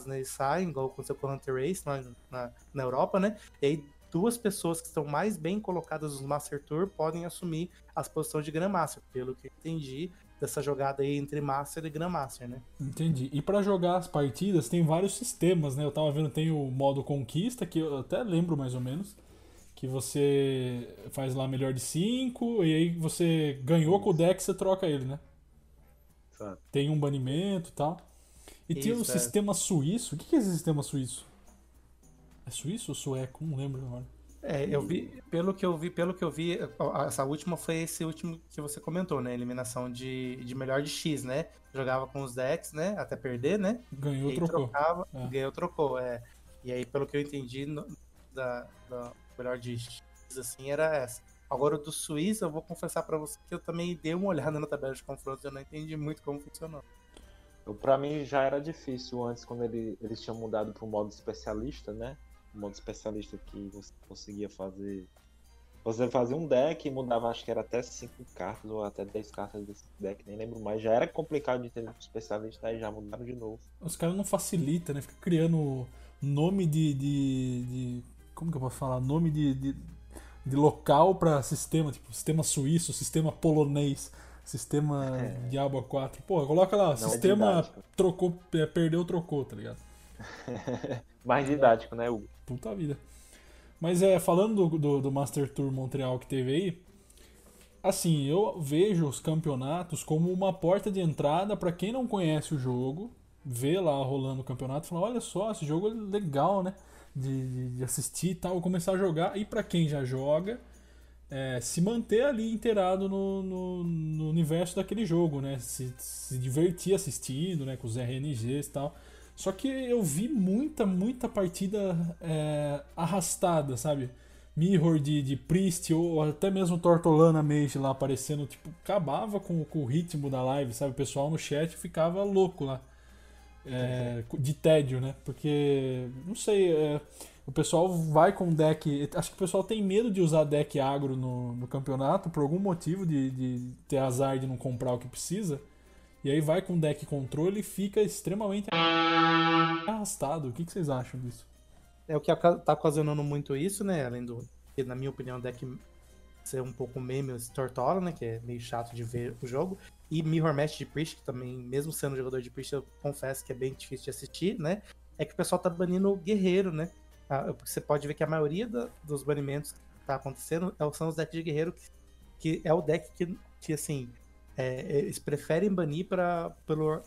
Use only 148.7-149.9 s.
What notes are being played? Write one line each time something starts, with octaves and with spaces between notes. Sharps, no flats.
E3